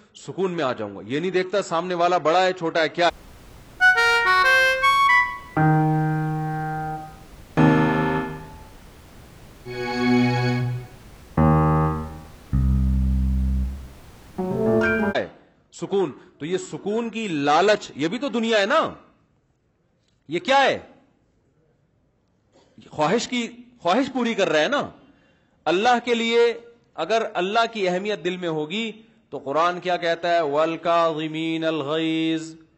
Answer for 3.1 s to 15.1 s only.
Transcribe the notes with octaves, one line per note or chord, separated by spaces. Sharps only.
F#5
A#4
F#4
C5
C#6
B5
D#3
D#2 C3 D#3
B2 F#4 G#5 C#7
D#2
C2
F#3
C3 A3
A#2
F6 G6 D7
G2 G#3